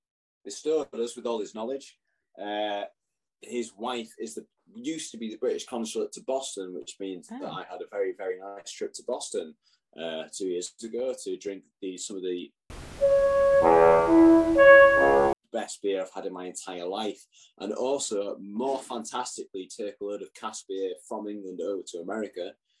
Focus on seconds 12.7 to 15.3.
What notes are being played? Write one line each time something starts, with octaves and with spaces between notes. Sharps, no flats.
C#5
E2
E4
C#5
C#2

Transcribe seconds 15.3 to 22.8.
best beer I've had in my entire life, and also more fantastically take a load of cask beer from England over to America,